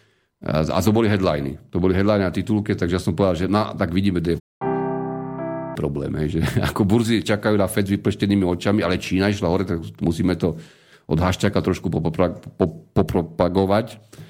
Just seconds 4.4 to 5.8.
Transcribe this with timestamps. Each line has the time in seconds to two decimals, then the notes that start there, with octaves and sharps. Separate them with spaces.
4.61 C2 C3 E3 G4
5.38 E4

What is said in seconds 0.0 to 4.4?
A to boli headliny. To boli headliny na titulke, takže ja som povedal, že no, tak vidíme, kde je